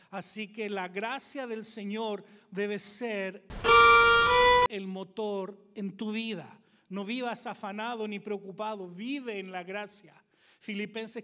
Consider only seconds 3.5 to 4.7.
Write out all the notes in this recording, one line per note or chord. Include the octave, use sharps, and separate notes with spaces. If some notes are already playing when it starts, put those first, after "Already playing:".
A#4 D6
B4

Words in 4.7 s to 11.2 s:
el motor en tu vida. No vivas afanado ni preocupado, vive en la gracia. Filipenses